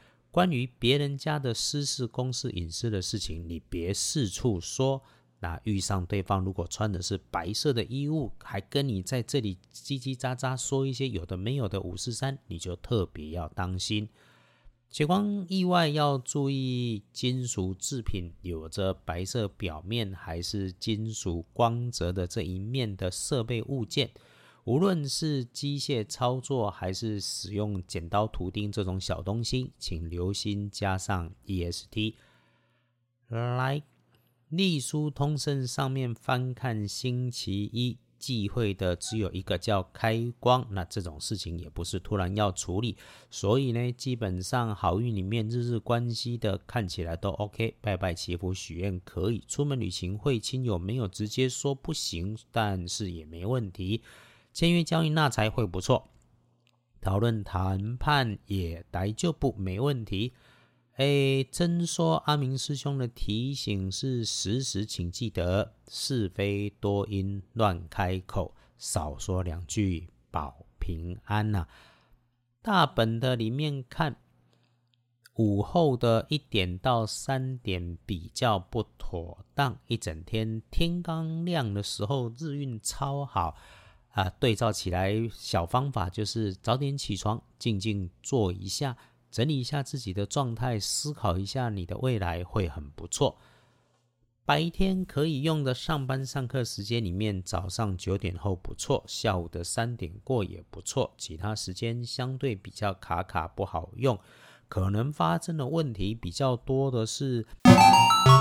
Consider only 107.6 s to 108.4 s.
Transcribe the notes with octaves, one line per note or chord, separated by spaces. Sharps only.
A#2 F#3 B3
G5 A5
A#5
E6
C3 C#6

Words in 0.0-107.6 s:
关于别人家的私事、公事、隐私的事情，你别四处说。那遇上对方如果穿的是白色的衣物，还跟你在这里叽叽喳喳说一些有的没有的五四三，你就特别要当心。结光意外要注意，金属制品有着白色表面还是金属光泽的这一面的设备物件。无论是机械操作还是使用剪刀、图钉这种小东西，请留心加上 EST。来，隶书通胜上面翻看星期一忌讳的只有一个叫开光，那这种事情也不是突然要处理，所以呢，基本上好运里面日日关系的看起来都 OK，拜拜祈福许愿可以，出门旅行会亲友没有直接说不行，但是也没问题。签约交易那才会不错，讨论谈判也来就不没问题。哎，真说阿明师兄的提醒是时时请记得是非多因乱开口，少说两句保平安呐。大本的里面看，午后的一点到三点比较不妥当，一整天天刚亮的时候日运超好。啊，对照起来，小方法就是早点起床，静静坐一下，整理一下自己的状态，思考一下你的未来会很不错。白天可以用的上班上课时间里面，早上九点后不错，下午的三点过也不错，其他时间相对比较卡卡不好用，可能发生的问题比较多的是。